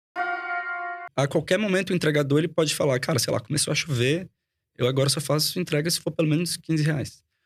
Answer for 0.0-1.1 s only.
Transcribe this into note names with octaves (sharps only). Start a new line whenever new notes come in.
F4 F#4 F5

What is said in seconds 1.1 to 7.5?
A qualquer momento, o entregador ele pode falar, cara, sei lá, começou a chover, eu agora só faço entrega se for pelo menos 15 reais.